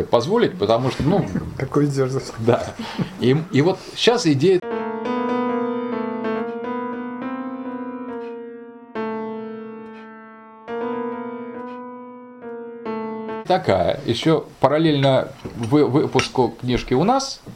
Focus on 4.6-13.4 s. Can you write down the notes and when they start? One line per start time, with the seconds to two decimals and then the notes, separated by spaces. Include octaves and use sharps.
4.62 A#3
4.71 A3
4.79 A#3
5.05 B3
5.17 A#3
5.29 B3
5.49 A#3
5.92 A3
6.24 A3
6.35 A#3
6.64 B3
6.93 B3
7.22 C4
7.65 B3
8.08 A#3
8.95 A3
10.68 A#3
10.81 B3
10.93 A#3
11.12 A#3
11.54 B3
12.42 A#3
12.85 A3
13.28 A3